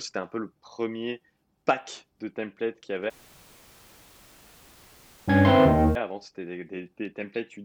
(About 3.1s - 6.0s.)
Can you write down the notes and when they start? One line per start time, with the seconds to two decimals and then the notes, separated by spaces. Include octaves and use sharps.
5.28 G2 C#4 G#6
5.45 D#3 C4 B4 E5 C6
5.65 D#2 D#3